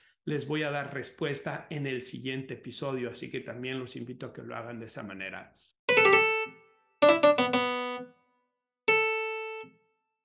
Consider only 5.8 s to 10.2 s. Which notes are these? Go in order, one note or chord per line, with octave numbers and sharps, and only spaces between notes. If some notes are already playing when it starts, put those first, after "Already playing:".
B4
A4
G4
A4
D4
E4
D4
B3
B3
A4